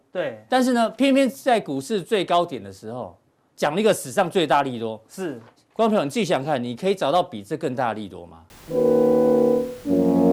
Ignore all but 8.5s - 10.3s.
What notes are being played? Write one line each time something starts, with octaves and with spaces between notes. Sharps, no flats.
D#3 A#3 C#4 F#4 B4
F#2 F3 A#3 C#4